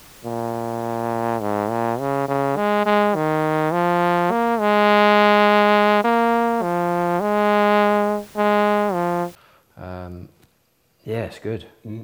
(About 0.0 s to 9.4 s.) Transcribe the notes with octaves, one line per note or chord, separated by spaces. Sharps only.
A#2
G#2
A#2
C#3
C#3
G#3
G#3
D#3
F3
A#3
G#3
A#3
F3
G#3
G#3
F3